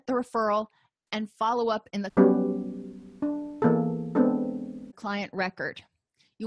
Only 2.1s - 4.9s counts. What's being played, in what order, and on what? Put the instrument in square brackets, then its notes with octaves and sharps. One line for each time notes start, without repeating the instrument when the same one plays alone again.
[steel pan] F#3 G3 B3 C#4 F#4 G4
D4
E3 A#3 B3 G#4 A4
G#3 B3 C4 D4 A4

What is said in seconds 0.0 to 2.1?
the referral and follow up in the